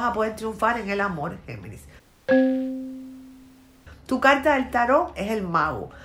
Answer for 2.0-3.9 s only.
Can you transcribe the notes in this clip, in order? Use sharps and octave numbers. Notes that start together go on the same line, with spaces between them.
C4 C5